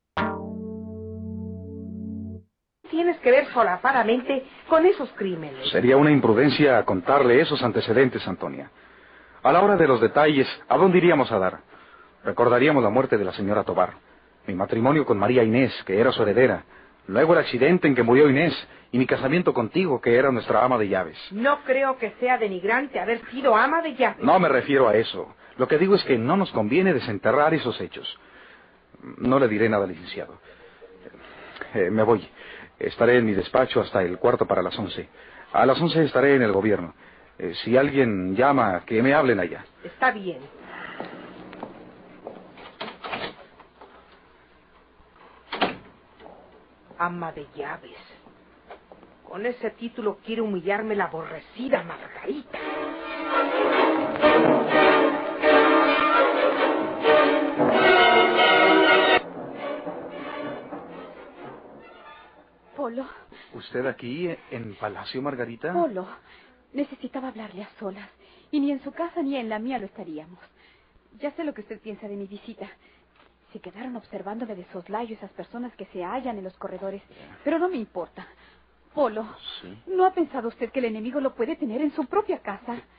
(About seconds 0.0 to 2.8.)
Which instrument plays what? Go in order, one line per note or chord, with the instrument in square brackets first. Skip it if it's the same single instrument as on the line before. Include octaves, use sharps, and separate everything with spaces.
[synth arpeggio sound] F#2 A3 [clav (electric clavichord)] D#3 G3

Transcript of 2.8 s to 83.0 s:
tienes que ver solapadamente con esos crímenes. Sería una imprudencia contarle esos antecedentes, Antonia. A la hora de los detalles, ¿a dónde iríamos a dar? Recordaríamos la muerte de la señora Tobar, mi matrimonio con María Inés, que era su heredera, luego el accidente en que murió Inés y mi casamiento contigo, que era nuestra ama de llaves. No creo que sea denigrante haber sido ama de llaves. No me refiero a eso. Lo que digo es que no nos conviene desenterrar esos hechos. No le diré nada, licenciado. Eh, me voy. Estaré en mi despacho hasta el cuarto para las once. A las once estaré en el gobierno. Eh, si alguien llama, que me hablen allá. Está bien. Ama de llaves. Con ese título quiere humillarme la aborrecida Margarita. Polo, ¿Usted aquí, en Palacio Margarita? Polo, necesitaba hablarle a solas. Y ni en su casa ni en la mía lo estaríamos. Ya sé lo que usted piensa de mi visita. Se quedaron observándome de soslayo esas personas que se hallan en los corredores. Pero no me importa. Polo, Sí. ¿no ha pensado usted que el enemigo lo puede tener en su propia casa?